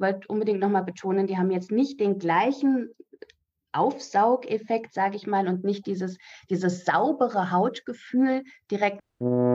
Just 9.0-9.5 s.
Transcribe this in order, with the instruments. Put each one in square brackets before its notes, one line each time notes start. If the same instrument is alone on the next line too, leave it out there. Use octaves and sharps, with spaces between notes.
[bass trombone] B2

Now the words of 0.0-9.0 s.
wollte unbedingt nochmal betonen, die haben jetzt nicht den gleichen Aufsaugeffekt, sage ich mal, und nicht dieses, dieses saubere Hautgefühl direkt